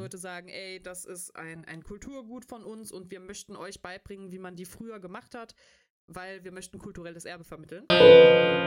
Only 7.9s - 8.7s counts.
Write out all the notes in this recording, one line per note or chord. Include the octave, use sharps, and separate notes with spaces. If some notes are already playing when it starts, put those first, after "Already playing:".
Already playing: F3 D#5
B4